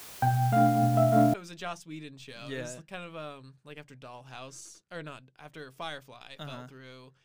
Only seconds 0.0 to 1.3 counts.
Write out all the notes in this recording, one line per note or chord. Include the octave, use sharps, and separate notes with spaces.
B2 G5
A3 D4 F5
B2
E5
A3 D4 F5